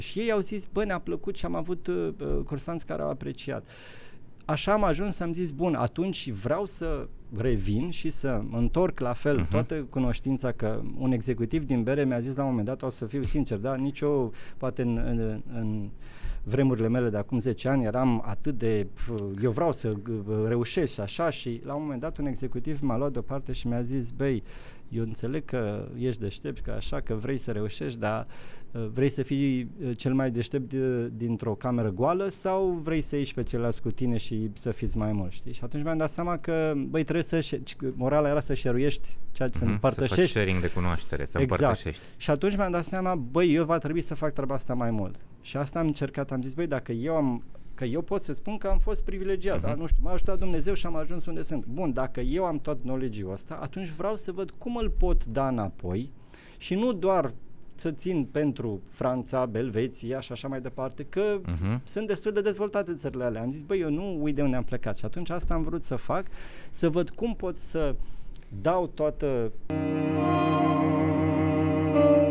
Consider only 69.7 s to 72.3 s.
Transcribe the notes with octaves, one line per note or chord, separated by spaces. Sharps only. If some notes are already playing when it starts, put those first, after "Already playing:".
Already playing: F#2 D#3
F4
D4